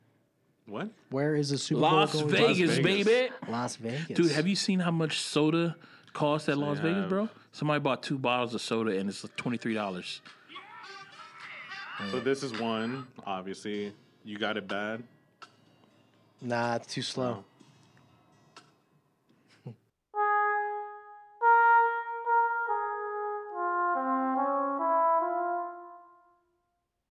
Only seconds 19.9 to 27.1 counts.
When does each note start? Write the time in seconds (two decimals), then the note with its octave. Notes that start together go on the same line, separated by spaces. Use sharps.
20.16 G#4
21.43 A#4
22.27 A#4
22.69 G#4
23.53 F4
23.95 C4
24.37 C#4
24.79 E4
25.21 F4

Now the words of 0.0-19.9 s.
What? Where is the Super Las Bowl going Vegas, Vegas. baby. Las Vegas. Dude, have you seen how much soda costs at Las Vegas, have. bro? Somebody bought two bottles of soda and it's twenty three dollars. So this is one. Obviously, you got it bad. Nah, it's too slow. Oh.